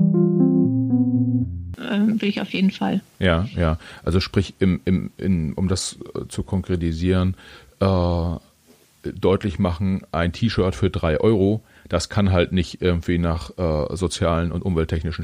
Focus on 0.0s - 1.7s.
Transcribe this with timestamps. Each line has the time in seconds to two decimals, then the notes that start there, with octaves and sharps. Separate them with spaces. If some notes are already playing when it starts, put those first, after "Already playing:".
Already playing: E3 G3
0.14 F4
0.40 C4
0.64 A#2
0.90 B3
1.16 A#2
1.41 F2